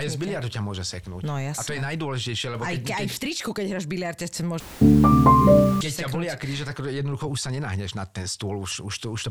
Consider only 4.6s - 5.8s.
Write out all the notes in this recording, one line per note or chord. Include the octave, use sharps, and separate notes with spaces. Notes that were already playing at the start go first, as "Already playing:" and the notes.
D2
D6
C3
C6
G3
D5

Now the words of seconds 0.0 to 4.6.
Aj z ťa. biliardu ťa môže seknúť. No, A jasné. to je najdôležitejšie, lebo Aj, keď, aj keď, v tričku, keď hráš biliard, ťa môže